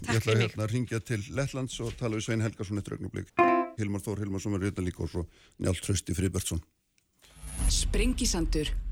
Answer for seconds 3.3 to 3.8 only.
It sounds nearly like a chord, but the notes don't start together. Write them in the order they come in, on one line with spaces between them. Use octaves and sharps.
F4 C4 E4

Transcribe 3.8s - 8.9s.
Hilmar Þór Hilmarsson verður hérna líka og svo Njálf Trausti Friðbertsson. Sprengisandur.